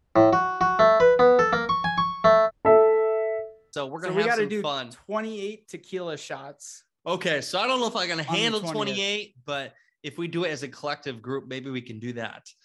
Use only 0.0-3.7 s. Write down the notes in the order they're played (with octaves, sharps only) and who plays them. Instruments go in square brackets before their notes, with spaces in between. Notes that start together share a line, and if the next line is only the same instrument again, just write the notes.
[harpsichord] A2
F#4
F#4
A3
B4
B3
A4
A#3
C#6
G#5
C#6
A3
[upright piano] A4 E5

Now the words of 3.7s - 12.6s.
So we're going to so have some do fun. 28 tequila shots. Okay. So I don't know if I'm going to handle 28, but if we do it as a collective group, maybe we can do that.